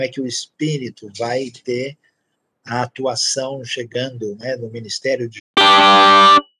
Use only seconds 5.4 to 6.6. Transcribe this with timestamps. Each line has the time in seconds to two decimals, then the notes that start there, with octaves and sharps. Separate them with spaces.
5.57 D4 G4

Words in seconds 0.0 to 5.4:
é que o espírito vai ter a atuação chegando né, no ministério de